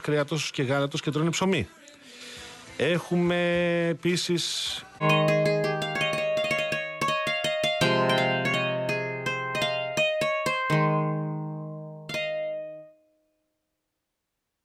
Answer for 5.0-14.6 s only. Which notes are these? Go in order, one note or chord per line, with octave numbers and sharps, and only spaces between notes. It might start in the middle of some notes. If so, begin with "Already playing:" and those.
Already playing: D#3 G#3 C#5
D#5
G#4
G#4
G4
F5
C#5
D#5
C#5 D#5
F5
D#5
C#5
D#5
C#5
C#5
D#5
F5
D#5
F5
C3 F3 G#3 G5
G5
F5
C#5
D#5
G#4
C5
D#5
F5
D#5
C#5
C5
D#3 G#3
D#5 F5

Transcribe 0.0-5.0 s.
κρέατος και γάλατος και τρώνε ψωμί. Έχουμε επίσης